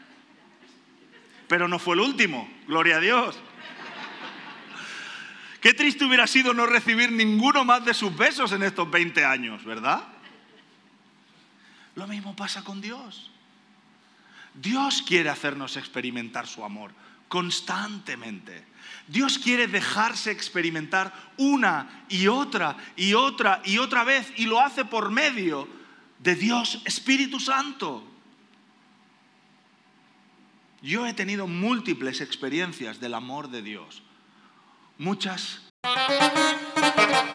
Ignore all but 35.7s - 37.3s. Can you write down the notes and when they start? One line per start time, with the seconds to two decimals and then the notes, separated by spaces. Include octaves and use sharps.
35.84 B3
35.96 C4
36.08 C#4
36.20 C4 D4
36.35 C#4 D#4
36.76 D#4
36.82 C4 D4
36.97 G#3 A#3
37.09 C#4
37.13 A#3 C4